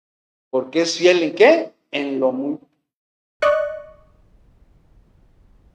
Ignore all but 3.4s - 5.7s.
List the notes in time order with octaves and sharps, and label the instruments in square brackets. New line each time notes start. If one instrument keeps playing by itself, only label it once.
[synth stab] D5 D#5 C#6 F#6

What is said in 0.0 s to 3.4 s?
Porque es fiel en qué? En lo muy.